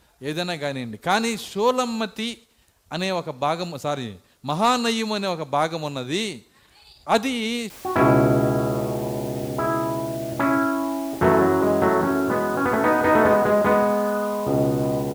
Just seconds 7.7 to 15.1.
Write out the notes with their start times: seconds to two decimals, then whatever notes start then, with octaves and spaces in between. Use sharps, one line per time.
7.85 F#4
7.96 C#2 B2 C#4 E4
9.58 E4 G#4
10.39 C#4 E4
11.21 F#2 E3 F#3 A3
11.42 F#3
11.62 G#3
11.82 F#3 A3
12.03 A3 C#4
12.30 G#3 B3
12.57 C#4
12.65 B3
12.73 A3 C#4
12.84 B3 D#4
13.04 B3 D#4
13.15 A3
13.25 G#3 B3
13.45 G#3
13.64 G#3 B3
14.47 C#2 B2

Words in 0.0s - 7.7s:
ఏదైనా కానివ్వండి. కానీ షోలమ్మతి అనే ఒక భాగం సారీ మహానయ్యం అనే ఒక భాగం ఉన్నది. అది